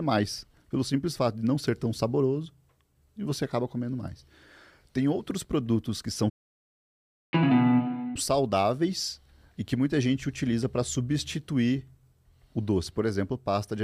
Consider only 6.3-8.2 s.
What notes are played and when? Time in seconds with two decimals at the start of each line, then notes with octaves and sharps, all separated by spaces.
7.34 E3
7.43 C#3
7.51 B2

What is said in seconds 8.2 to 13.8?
saudáveis e que muita gente utiliza para substituir o doce. Por exemplo, pasta de